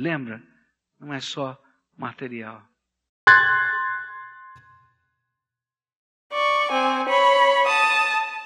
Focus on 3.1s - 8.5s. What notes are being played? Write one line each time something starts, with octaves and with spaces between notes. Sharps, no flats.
C6 F#6 G#6 A6
D5 C#6
C4 G#5
C#5 B5
A5 D#6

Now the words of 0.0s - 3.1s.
Lembra? Não é só material.